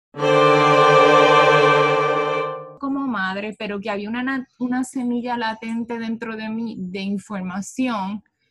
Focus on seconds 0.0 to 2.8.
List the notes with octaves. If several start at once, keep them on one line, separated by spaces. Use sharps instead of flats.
D3 D#3 C5 D5 G5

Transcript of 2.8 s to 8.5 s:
como madre, pero que había una, una semilla latente dentro de mí de información